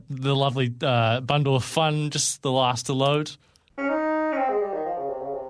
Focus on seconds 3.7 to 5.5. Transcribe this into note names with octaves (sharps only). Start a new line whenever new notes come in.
C#4
D#4
C#4
C4
G#3
G3
D#3
F3
C#3
C3
C#3
C3